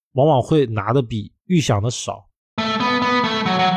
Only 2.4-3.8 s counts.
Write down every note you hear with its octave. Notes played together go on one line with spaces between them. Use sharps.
A3
B3
B3
A3
F#3
F#3